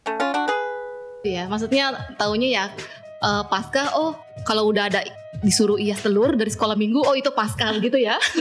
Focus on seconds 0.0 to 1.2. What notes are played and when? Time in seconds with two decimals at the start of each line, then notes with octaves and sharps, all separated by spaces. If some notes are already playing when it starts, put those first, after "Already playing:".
0.06 A3 C#4
0.20 C#4 F4
0.34 D4 F#4
0.48 G#4 B4